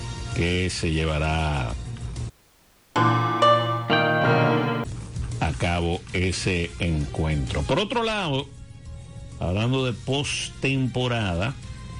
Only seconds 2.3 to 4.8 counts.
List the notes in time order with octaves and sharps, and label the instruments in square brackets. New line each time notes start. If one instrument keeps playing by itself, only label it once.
[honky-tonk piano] A#2 E3 [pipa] D3
[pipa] D5
[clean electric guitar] A#2 D#3 G5 [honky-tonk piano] F5
[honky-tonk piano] B1 F6 [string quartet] B2 D3 A#3